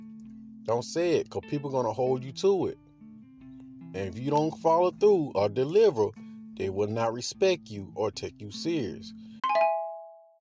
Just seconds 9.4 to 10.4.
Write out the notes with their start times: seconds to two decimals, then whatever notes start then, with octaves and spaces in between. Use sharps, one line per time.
9.44 C6
9.49 G#5
9.55 E5
9.61 G#5